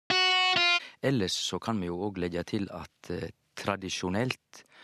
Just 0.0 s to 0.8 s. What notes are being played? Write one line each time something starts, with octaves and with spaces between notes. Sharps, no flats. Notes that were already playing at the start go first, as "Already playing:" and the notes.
F#4
F4